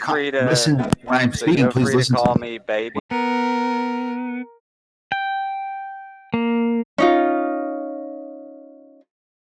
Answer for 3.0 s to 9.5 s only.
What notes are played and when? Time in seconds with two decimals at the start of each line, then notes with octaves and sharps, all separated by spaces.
3.11 B3 A#4
5.12 G5
6.34 A#3
6.98 C#4 D#4 F4